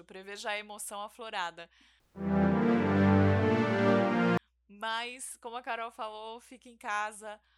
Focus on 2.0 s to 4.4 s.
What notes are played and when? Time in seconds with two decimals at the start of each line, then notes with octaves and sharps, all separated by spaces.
2.14 F2 E3 G3
2.43 D3 F3 A#3 E4
2.71 G2 D3 G3 D4
3.01 G2 D3 A3
3.30 A#2 A3 D4 A4
3.59 A2 G3 A#3 D4 G4
3.88 A#2 F3 A#3 F4